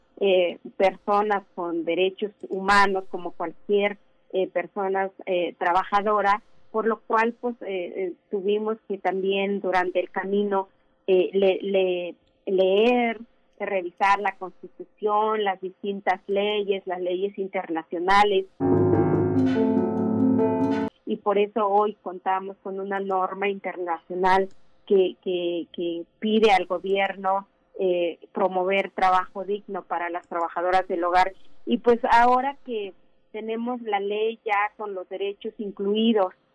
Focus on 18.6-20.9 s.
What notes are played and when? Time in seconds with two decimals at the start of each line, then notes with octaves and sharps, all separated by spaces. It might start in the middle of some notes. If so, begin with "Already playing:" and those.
Already playing: G#1 F#2 C#3
18.72 G#1
18.93 G#1
19.13 G#1
19.35 C4
19.55 A3
19.77 F#3
19.97 A2
20.18 C4
20.38 A3
20.60 F#2